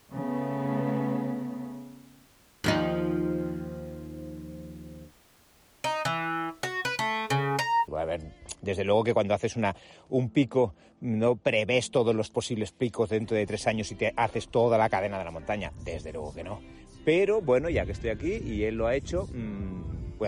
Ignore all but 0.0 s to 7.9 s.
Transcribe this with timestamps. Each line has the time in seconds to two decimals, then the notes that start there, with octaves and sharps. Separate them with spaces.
0.11 C#3 A3 B3
2.64 D#2 F3 D#4
5.84 D#4
6.05 E3
6.63 F#4
6.85 B4
6.99 A3
7.30 C#3
7.59 A#5